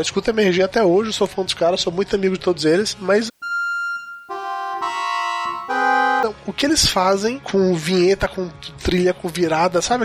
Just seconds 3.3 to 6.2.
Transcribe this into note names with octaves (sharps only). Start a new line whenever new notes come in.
F6
F4 G4
F4 A#5 B5 C#6 E6
C4 G#4 B4 G5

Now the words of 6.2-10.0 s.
o que eles fazem com vinheta, com trilha, com virada, sabe?